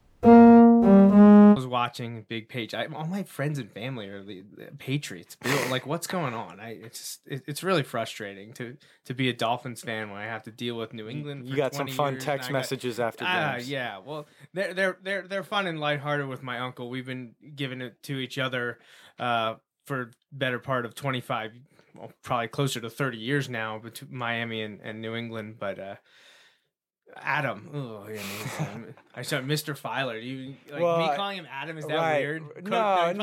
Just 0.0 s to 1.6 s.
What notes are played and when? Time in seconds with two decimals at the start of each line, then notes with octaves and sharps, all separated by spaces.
0.25 A#3
0.83 G3
1.12 G#3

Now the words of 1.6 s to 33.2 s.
is watching Big Page. I, all my friends and family are the, the Patriots. Like what's going on? I it's just it, it's really frustrating to to be a Dolphins fan when I have to deal with New England. You got some fun text got- messages after games. yeah. Well, they're they're they're they're fun and lighthearted with my uncle. We've been giving it to each other uh, for better part of twenty five, well, probably closer to thirty years now between Miami and, and New England. But uh, Adam. Oh, yeah, I said Mr. Filer. You like Well, me calling him Adam? Is that right. weird? No, probably